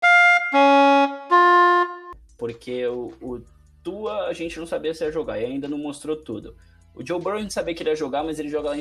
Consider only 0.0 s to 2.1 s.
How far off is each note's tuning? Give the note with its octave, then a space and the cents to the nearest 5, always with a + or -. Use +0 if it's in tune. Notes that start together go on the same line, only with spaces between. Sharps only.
F5 +10
C#4 +10
F4 +15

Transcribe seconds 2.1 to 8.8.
porque o, o Tua a gente não sabia se ia jogar e ainda não mostrou tudo. O Joe Burrow a gente sabia que ele ia jogar, mas ele joga lá em